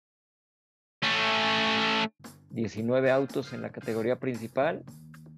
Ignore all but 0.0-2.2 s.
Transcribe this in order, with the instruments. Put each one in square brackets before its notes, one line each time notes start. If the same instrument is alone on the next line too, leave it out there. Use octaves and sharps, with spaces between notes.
[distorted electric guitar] A3 C#4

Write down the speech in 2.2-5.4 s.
19 autos en la categoría principal